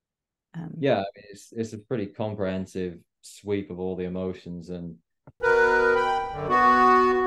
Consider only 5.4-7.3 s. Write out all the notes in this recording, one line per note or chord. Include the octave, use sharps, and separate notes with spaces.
B2 A#4 B4
G5 B5
F#2 D3
B3 F#4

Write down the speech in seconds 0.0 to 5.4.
Um, yeah. I mean, it's it's a pretty comprehensive sweep of all the emotions and